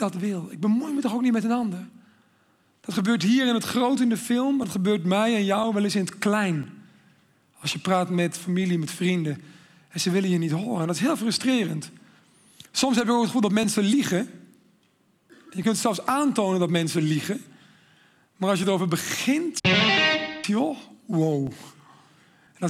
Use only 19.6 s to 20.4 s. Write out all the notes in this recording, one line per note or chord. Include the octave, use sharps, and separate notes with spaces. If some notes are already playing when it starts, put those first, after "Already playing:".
F#3
G#3
A3
G4
D#4